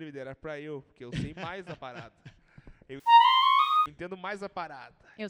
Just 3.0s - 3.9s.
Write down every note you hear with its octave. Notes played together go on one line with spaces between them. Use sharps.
A#5
B5
C6
C#6
D#6